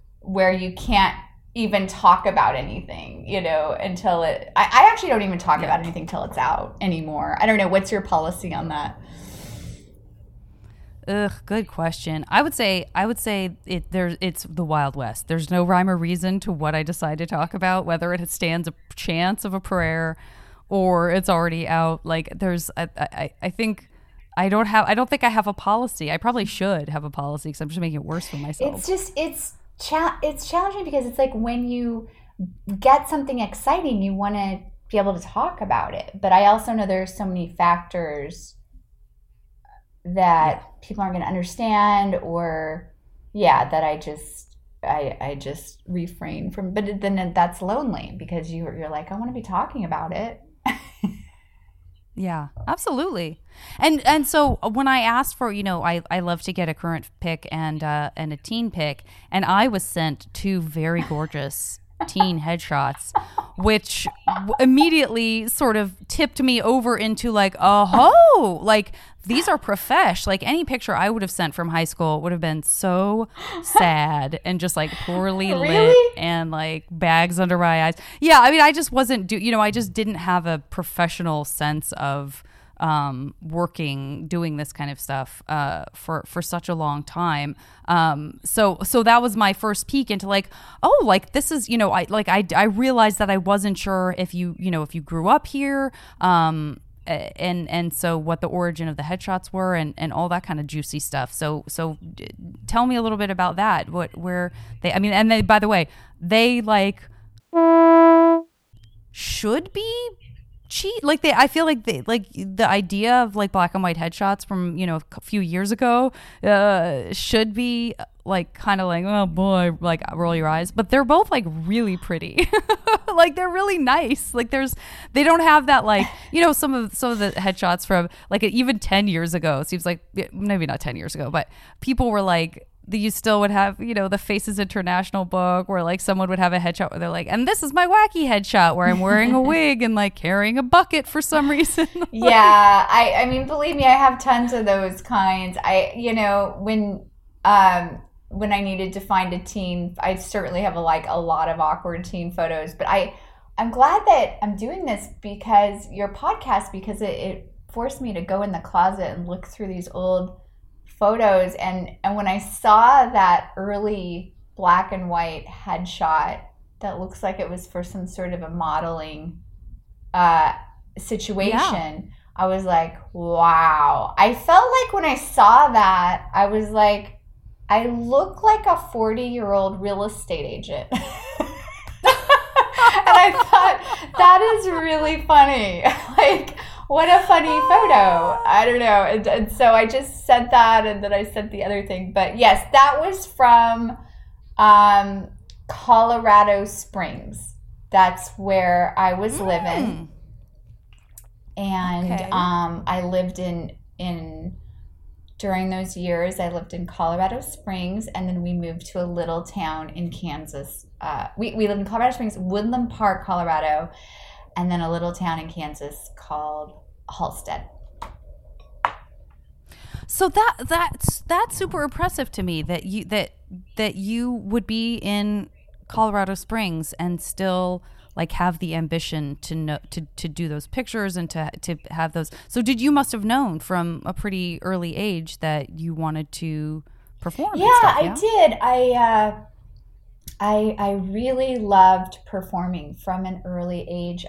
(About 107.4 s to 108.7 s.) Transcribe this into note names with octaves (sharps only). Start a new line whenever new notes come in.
E4